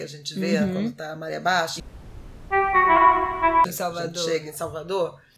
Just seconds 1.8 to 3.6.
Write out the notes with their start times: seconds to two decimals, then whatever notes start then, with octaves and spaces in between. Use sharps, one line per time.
2.51 G4
2.74 F#4
2.89 E4
2.97 F#4
3.43 E4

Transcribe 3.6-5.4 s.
Em A Salvador. gente chega em Salvador.